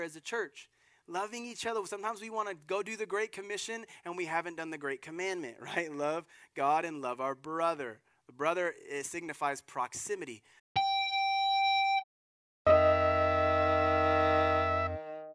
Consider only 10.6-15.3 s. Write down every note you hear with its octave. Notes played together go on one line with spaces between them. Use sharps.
G5
F2 D#3 D#5 E5